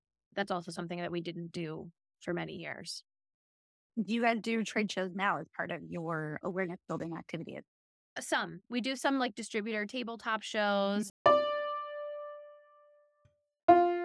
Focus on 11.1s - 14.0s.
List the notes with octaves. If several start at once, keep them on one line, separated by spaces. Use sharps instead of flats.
D5
F4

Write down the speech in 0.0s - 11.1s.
that's also something that we didn't do for many years. Do you guys do trade shows now as part of your awareness building activities? Some. We do some like distributor tabletop shows.